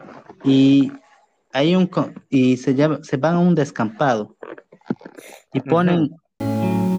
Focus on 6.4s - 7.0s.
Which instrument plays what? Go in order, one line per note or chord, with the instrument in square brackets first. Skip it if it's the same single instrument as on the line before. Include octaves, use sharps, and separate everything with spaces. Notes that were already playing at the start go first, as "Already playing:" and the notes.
Already playing: [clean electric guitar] A2 C#4
F#3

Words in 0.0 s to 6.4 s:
Y hay un y se llama, se van a un descampado y ponen,